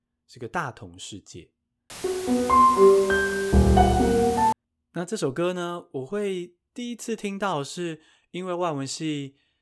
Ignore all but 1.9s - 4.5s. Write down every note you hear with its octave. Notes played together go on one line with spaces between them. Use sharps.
F#4
B3
C6
G3
G6
D#1
F#5
A#3
A5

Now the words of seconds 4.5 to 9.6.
那这首歌呢，我会第一次听到是。因为外文系